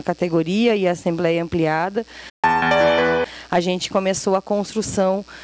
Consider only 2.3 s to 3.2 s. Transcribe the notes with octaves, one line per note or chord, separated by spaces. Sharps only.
E2 A5
E2
D5
E3
E2 B4